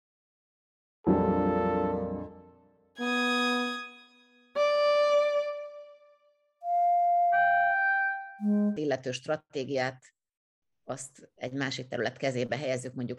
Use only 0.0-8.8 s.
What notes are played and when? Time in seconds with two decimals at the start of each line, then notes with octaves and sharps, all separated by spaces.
1.07 A#1 F2 A#2 F#3 G3 D4 A4
3.00 B3 D#6 G#6
4.57 D5
6.63 F5
7.33 G5
8.40 G#3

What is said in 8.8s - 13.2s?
illető stratégiát azt egy másik terület kezébe helyezzük, mondjuk